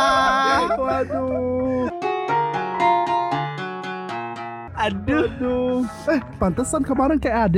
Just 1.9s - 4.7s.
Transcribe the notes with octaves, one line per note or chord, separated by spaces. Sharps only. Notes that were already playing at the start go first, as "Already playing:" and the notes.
Already playing: F4
F#4 G#4
D3 A#4
F#3 G#5
B5
F4 A#5
F4 A#5
D3 G#5
F#3
F#3
A#2
A#2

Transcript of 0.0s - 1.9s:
Waduh.